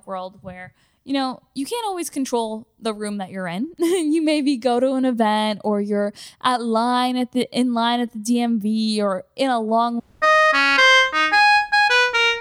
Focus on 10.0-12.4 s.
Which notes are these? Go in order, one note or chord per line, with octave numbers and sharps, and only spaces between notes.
D#5
C#4
C5
D#4
G#5
G#5
B4
A#4